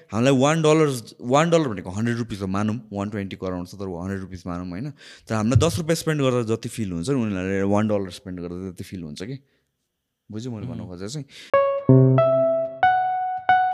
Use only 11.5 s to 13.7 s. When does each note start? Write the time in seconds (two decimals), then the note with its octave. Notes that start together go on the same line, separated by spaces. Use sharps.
11.54 C#5
11.89 C3
12.18 E5
12.83 F#5
13.49 F#5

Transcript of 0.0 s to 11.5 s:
हामीलाई वान डलर वान डलर भनेको हन्ड्रेड रुपिस हो मानौँ वान ट्वेन्टीको अराउन्ड छ तर हन्ड्रेड रुपिस मानौँ होइन? तर हामीलाई दस रुपियाँ स्पेन्ड गर्दा जति फिल हुन्छ नि उनीहरूलाई वान डलर स्पेन्ड गर्दा जति फिल हुन्छ कि? बुझ्यो मैले भन्नु खोजेको चाहिँ